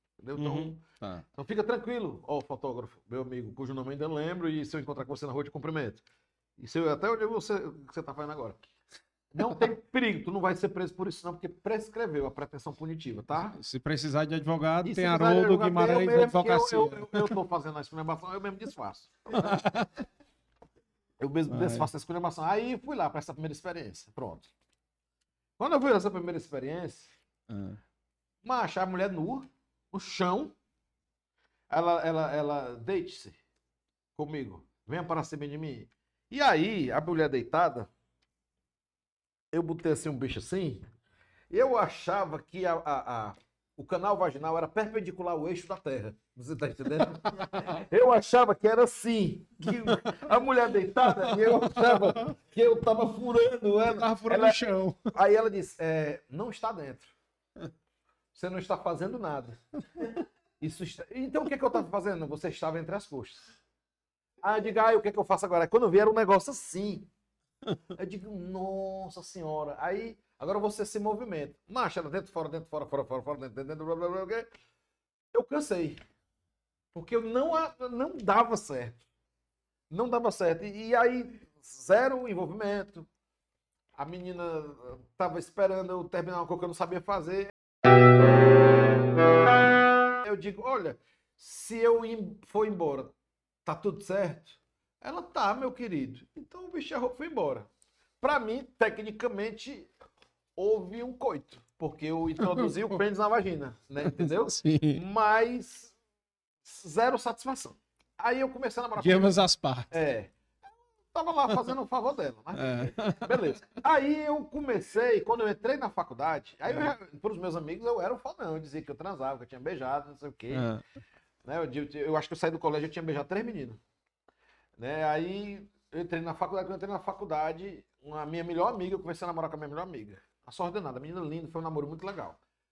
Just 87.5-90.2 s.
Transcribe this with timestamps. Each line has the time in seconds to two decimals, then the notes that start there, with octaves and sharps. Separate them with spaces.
87.85 B2 G4 E5
88.19 A2 C3
89.16 G2 E3
89.45 B3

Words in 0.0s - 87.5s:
Entendeu? Então, Uhum. Tá. então fica tranquilo, ó, fotógrafo, meu amigo, cujo nome eu ainda lembro, e se eu encontrar com você na rua, eu te cumprimento. E se eu, até onde você, que você tá fazendo agora. Não tem perigo, tu não vai ser preso por isso, não, porque prescreveu a pretensão punitiva, tá? Se precisar de advogado, E tem de Haroldo Guimarães eu Advocacia. Eu, eu, eu tô fazendo a exclamação, eu mesmo desfaço. eu mesmo desfaço a exclamação. Aí fui lá para essa primeira experiência. Pronto. Quando eu fui nessa primeira experiência, Ah. macho, a mulher nua, no chão, ela, ela, ela, deite-se comigo, venha para cima de mim. E aí, a mulher deitada, eu botei assim um bicho assim, eu achava que a, a- a- o canal vaginal era perpendicular ao eixo da Terra. Você tá entendendo? Eu achava que era assim, que a mulher deitada, e eu achava que eu tava furando ela. Tava furando Ela- o chão. Aí ela disse: é, não está dentro. Você não está fazendo nada. Isso está- Então o que, é que eu estava fazendo? Você estava entre as coxas. Aí eu digo, ah, o que, é que eu faço agora? Quando eu vi era um negócio assim. Eu digo, nossa senhora. Aí, agora você se movimenta. Marcha, dentro, fora, dentro, fora, fora, fora, fora, dentro, dentro, blá, blá, blá, blá. Eu cansei. Porque eu não, não dava certo. Não dava certo. E, e aí, zero envolvimento. A menina estava esperando eu terminar uma coisa que eu não sabia fazer.